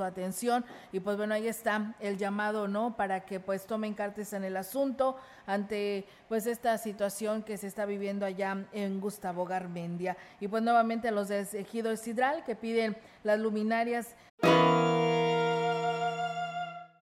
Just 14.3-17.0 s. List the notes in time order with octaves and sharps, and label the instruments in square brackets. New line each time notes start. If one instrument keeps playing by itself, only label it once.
[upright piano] E3 [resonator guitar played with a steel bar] B3 C#4 D#5 [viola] A#4 [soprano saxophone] F5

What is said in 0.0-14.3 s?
atención y pues bueno ahí está el llamado no para que pues tomen cartas en el asunto ante pues esta situación que se está viviendo allá en Gustavo Garmendia y pues nuevamente los de Ejido Sidral que piden las luminarias